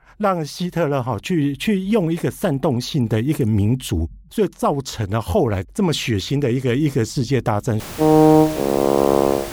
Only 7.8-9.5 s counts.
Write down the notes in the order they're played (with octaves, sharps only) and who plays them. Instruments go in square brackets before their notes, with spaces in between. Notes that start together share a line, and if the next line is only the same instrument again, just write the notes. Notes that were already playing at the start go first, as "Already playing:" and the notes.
[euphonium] D#3
C#2